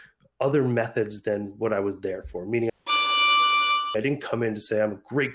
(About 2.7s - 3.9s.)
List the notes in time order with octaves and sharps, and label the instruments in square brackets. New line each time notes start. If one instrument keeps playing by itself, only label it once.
[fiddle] D6 F#6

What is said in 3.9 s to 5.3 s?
I didn't come in to say I'm a great